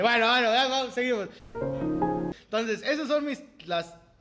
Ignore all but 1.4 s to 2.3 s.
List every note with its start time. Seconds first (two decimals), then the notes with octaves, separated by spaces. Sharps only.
1.55 A#4
1.61 C#3 C5
1.81 F3 D#4 D#5
2.01 F3 G#4 G#5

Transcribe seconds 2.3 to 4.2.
Entonces, esas son mis, las